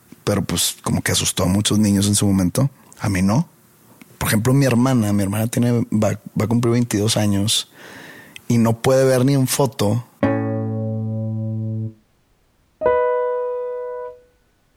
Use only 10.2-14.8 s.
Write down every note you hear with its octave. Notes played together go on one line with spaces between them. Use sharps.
A2 C#4
B4 D#5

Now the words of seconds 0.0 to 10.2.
pero pues como que asustó a muchos niños en su momento. A mí no. Por ejemplo, mi hermana, mi hermana tiene, va, va a cumplir 22 años y no puede ver ni en foto